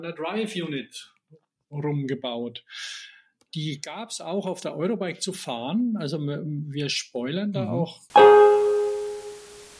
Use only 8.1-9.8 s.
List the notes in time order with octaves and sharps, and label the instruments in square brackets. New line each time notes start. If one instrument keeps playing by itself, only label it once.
[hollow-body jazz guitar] G#4 C5 G#5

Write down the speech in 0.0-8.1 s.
der Drive Unit rumgebaut. Die gab es auch auf der Eurobike zu fahren. Also wir, wir spoilern da Mhm. auch